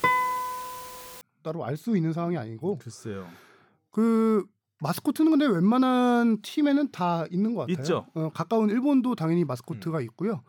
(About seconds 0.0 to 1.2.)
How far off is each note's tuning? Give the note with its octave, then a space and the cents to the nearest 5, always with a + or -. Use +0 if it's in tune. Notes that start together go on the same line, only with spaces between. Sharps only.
B4 +30